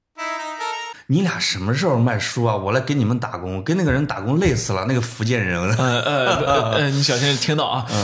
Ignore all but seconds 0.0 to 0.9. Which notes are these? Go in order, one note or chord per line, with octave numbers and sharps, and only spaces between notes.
D#4 E4
D#4
A4 A#4
A#5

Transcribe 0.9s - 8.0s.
你俩什么时候卖书啊？我来给你们打工，跟那个人打工累死了，那个福建人。呃呃呃呃，你小心听到啊，